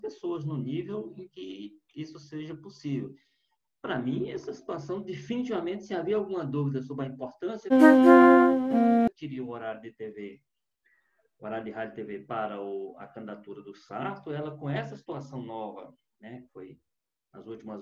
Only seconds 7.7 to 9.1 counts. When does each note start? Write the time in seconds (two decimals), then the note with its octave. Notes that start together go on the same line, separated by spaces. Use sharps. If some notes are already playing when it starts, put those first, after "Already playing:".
Already playing: C4
7.80 D#4
8.03 F4
8.72 A#3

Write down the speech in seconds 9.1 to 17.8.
que teria o horário de TV, horário de rádio TV para o, a candidatura do Sarto, ela com essa situação nova, né, que foi nas últimas